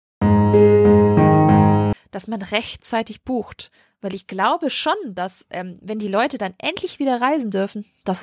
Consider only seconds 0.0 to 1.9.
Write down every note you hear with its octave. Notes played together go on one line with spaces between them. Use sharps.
G#2
G#3
G#2
D#3
G#2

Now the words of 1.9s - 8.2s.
dass man rechtzeitig bucht. Weil ich glaube schon, dass, ähm, wenn die Leute dann endlich wieder reisen dürfen, dass